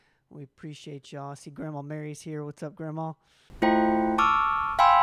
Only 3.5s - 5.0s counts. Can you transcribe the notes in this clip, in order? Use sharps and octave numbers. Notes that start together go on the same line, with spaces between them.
A3 E4 F4 C5 G5
A5 C#6 D6 E6 F6
F5 G5 G#5 B5 C6 E6